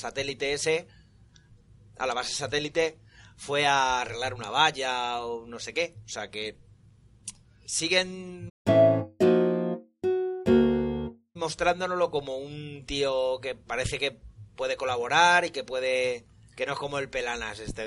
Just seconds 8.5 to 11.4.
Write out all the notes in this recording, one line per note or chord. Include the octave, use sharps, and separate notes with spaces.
A2 E3 C4 C#4 E5
F3 A#3 D#4 F#4 D#5
F#4
D2 A#3 F#4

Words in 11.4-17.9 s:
mostrándonoslo como un tío que parece que puede colaborar y que puede que no es como el pelanas este